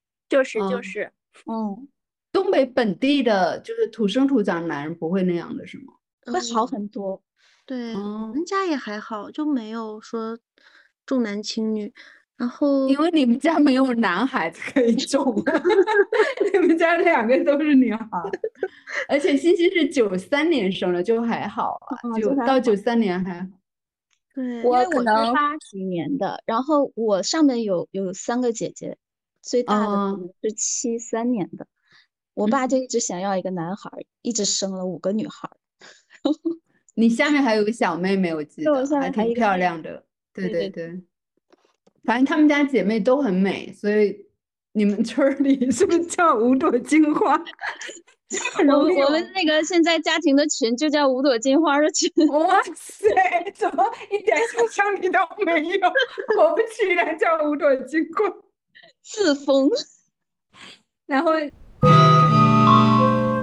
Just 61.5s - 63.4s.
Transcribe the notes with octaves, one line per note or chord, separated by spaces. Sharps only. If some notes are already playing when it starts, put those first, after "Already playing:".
F2 C3 D#3 E4 D#6
G2 B2 A3
C6 C#6
C5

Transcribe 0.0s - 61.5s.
就是就嗯是，嗯，东北本地的就是土生土长男人不会那样的是吗？会好嗯很多。对，我哦们家也还好，就没有说重男轻女。然后因为你们家没有男孩子可以种，你们家两个都是女孩，而且欣欣是九三年生的，就还好啊，就嗯就还到九三年还好。对，我可能能八几年的，然后我上面有有三个姐姐，最大的可哦能是七三年的，我爸就一直想要一个男孩，一直生了五个女孩。你下面还有个小妹妹，我记得还挺漂亮的。对对对，反正他们家姐妹都很美，所以你们村里 是不是叫五朵金花？我我们那个现在家庭的群就叫五朵金花的群。哇塞，怎么一点想象力都没有？果不其然叫五朵金花，自封。然后